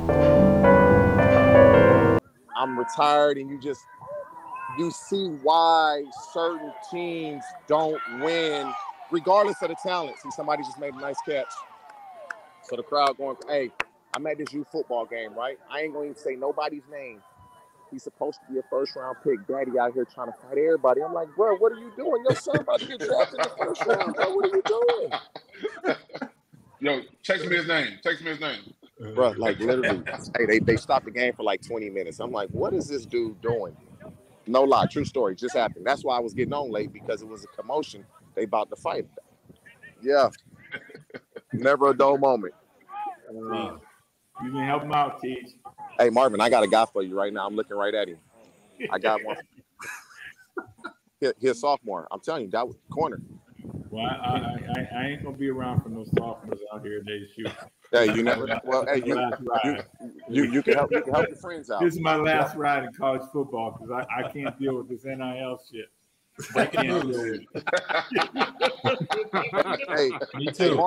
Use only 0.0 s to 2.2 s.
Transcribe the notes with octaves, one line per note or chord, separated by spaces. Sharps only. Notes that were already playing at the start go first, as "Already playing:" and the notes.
Already playing: E2
D3 C5 D5
G3
F#2 B4 C#5
G#1
C3 C5 D5
C5 D5
E1
B4 C#5
E2 A#4 C5
A#4 C5